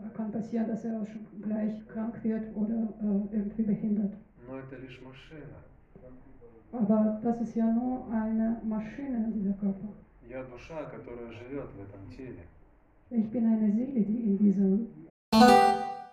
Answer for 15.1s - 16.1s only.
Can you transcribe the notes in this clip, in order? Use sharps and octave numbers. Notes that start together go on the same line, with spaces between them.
A3
B3
G4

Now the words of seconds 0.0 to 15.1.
kann passieren, dass er schon gleich krank wird oder äh, irgendwie behindert. Но это лишь машина. Aber das ist ja nur eine Maschine, dieser Körper. Я душа, которая живет в этом теле. Ich bin eine Seele, die in diesem